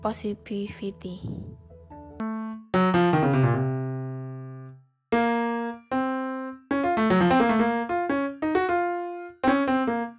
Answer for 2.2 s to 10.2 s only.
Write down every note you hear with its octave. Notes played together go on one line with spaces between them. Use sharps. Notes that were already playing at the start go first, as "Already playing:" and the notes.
Already playing: A3
F#3
F3
D#3
C#3
C3
A#2
C3
A#3
C4
C#4
F4
A3
F#3
F3
C4
A#3
A3
A#3
F4
C#4
D#4
F#4
F4
C4
C#4
C4
A#3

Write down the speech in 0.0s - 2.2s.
positivity.